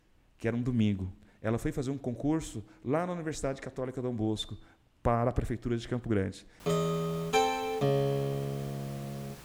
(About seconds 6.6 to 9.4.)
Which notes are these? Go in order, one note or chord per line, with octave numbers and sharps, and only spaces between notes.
E2 D#5
C4 A4 G5
C#2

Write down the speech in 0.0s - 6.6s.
que era um domingo. Ela foi fazer um concurso lá na Universidade Católica Dom Bosco para a Prefeitura de Campo Grande.